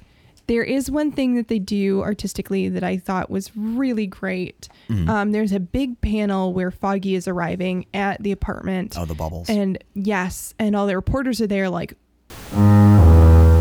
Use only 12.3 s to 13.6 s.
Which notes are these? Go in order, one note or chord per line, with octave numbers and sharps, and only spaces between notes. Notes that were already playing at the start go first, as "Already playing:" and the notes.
G#2
E2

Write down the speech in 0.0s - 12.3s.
There is one thing that they do artistically that I thought was really great. Mm-hmm. Um, there's a big panel where Foggy is arriving at the apartment. Oh, the bubbles. And yes, and all the reporters are there, like